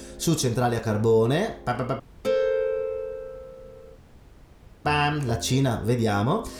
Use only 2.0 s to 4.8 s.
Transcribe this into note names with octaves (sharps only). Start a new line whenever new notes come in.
A4 A#4 C5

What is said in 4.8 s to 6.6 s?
La Cina, vediamo.